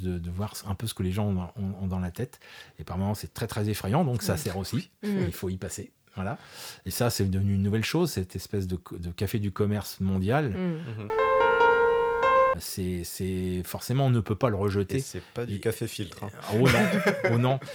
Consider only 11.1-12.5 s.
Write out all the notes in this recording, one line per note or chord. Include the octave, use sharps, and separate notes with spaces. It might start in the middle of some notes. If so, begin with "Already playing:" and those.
Already playing: A4
C5
A#4
A#4
C5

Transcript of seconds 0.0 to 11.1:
de, voir un peu ce que les gens ont, dans la tête. Et par moments, c'est très, très effrayant, donc ça sert aussi. Il faut y passer. Voilà. Et ça, c'est devenu une nouvelle chose, cette espèce de, café du commerce mondial. Mm. Mhm.